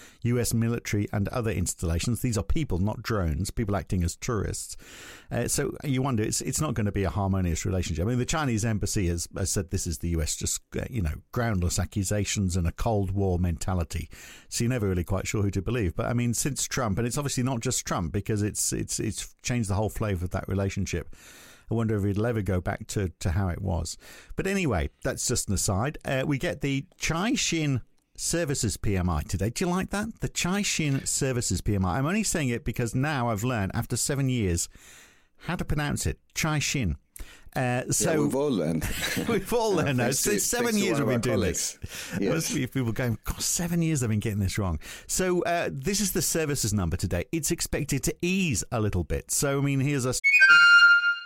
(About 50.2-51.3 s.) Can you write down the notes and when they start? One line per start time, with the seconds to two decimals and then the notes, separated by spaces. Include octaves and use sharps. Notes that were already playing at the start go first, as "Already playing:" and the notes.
50.24 C#7
50.32 D#7
50.40 G6
50.48 F6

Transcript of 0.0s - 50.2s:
US military and other installations. These are people, not drones, people acting as tourists. Uh, so you wonder, it's it's not going to be a harmonious relationship. I mean, the Chinese embassy has, has said this is the US just uh, you know groundless accusations and a Cold War mentality. So you're never really quite sure who to believe. But I mean, since since Trump, and it's obviously not just Trump because it's it's it's changed the whole flavour of that relationship. I wonder if it'll ever go back to, to how it was. But anyway, that's just an aside. Uh, we get the Caixin Services PMI today. Do you like that? The Caixin Services PMI. I'm only saying it because now I've learned after seven years how to pronounce it. Caixin. Uh, so yeah, we've all learned. we've all learned now. So seven years we've been doing colleagues. this. Yes. Must be people going, God, seven years I've been getting this wrong. So uh, this is the services number today. It's expected to ease a little bit. So I mean, here's us